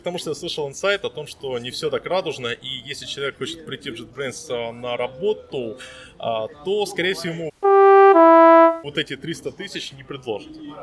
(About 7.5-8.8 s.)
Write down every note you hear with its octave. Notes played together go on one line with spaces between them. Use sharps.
G4
E4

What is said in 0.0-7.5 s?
к тому, что я слышал инсайт о том, что не все так радужно, и если человек хочет прийти в JetBrains а, на работу, а, то, скорее всего, ему